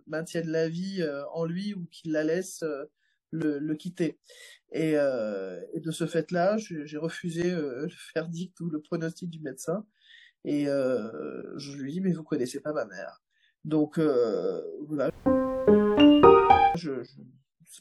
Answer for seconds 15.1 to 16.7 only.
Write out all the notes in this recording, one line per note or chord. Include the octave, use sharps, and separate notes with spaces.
C4
G#3
D4 F7
F#4 G4 A#4 D#6
G5 G#5